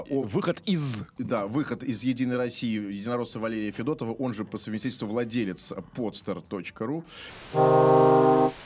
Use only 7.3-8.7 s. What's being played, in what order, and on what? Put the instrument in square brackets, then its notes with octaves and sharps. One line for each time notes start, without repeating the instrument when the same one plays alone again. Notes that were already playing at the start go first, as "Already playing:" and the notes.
[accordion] C3 D#3